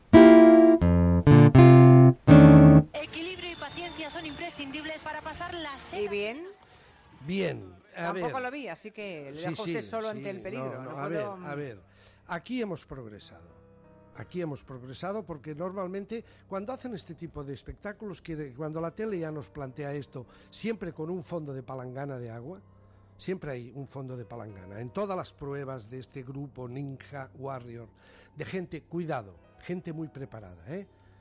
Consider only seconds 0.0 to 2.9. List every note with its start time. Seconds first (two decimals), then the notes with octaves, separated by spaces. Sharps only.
0.13 A#3 E4 F4 G4
0.82 F2
1.27 A#2 D3
1.55 C3 F4
2.27 E2 D#3 A3 C#4 D4